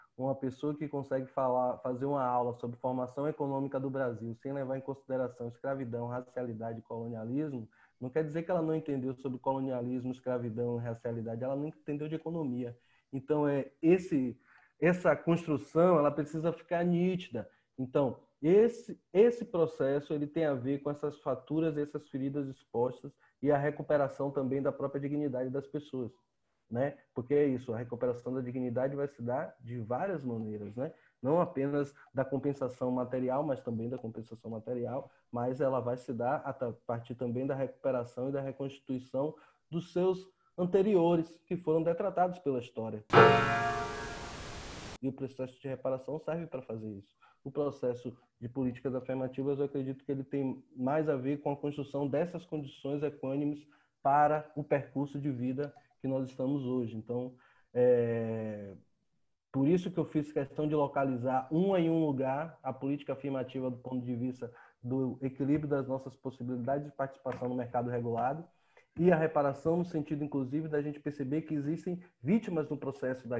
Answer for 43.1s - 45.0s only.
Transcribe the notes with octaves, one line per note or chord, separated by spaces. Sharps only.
A#2 C#3 F#3 F4 A4 A#4